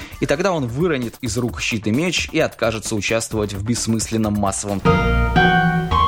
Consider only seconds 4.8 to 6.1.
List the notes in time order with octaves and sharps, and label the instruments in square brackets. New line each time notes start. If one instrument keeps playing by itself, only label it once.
[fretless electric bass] F#2 D3 F3 [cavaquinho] A#4 D#5 F5
[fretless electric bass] A#1
[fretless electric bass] E3 F3 [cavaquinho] F#4 G5
[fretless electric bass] E2 [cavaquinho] C6 C#6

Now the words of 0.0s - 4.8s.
И тогда он выронит из рук щит и меч и откажется участвовать в бессмысленном массовом